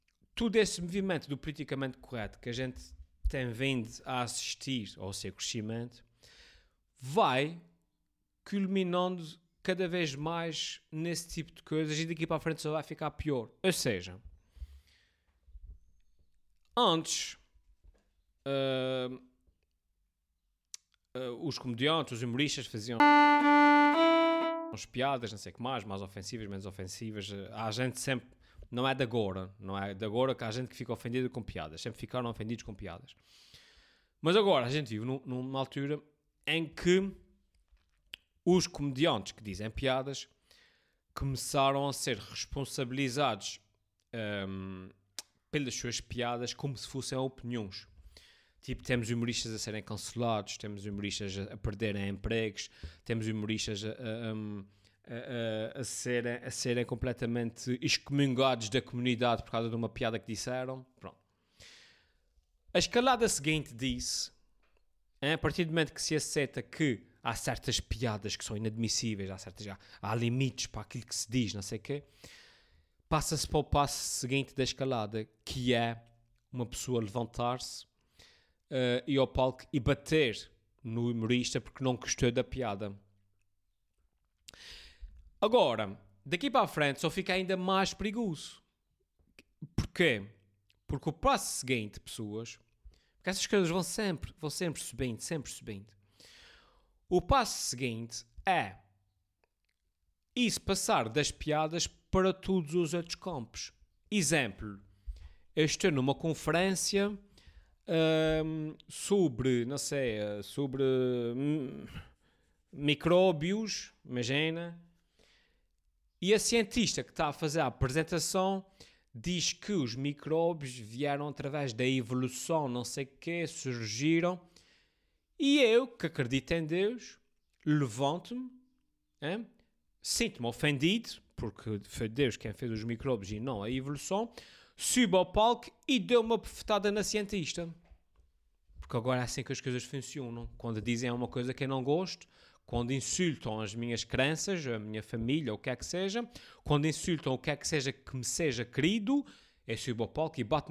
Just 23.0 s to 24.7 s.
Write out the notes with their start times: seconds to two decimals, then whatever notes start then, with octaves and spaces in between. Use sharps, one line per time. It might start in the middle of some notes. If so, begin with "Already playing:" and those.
Already playing: D4
23.43 D4
23.96 E4